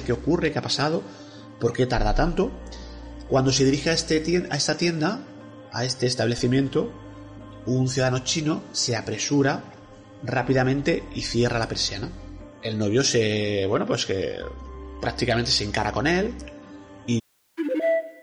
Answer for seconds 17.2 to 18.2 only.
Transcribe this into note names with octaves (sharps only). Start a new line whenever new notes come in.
E4
D4
C5
D#4
E5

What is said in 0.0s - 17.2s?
qué ocurre, qué ha pasado, por qué tarda tanto. Cuando se dirige a, este a esta tienda, a este establecimiento, un ciudadano chino se apresura rápidamente y cierra la persiana. El novio se, bueno, pues que prácticamente se encara con él y